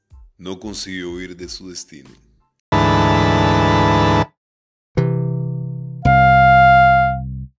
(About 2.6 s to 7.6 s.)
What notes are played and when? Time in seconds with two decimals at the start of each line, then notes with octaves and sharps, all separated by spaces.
2.72 D2 G#2 E3 B4 A5
4.97 C3 E3
6.05 C2 F5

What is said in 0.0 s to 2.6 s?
no consiguió huir de su destino.